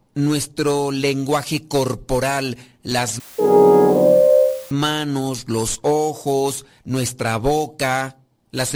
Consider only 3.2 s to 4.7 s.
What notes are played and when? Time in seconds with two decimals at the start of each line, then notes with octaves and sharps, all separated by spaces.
3.39 F2 D3 F#3 B3 D#4 G#4 A#4
3.90 C5 D5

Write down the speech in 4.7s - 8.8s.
manos, los ojos, nuestra boca, las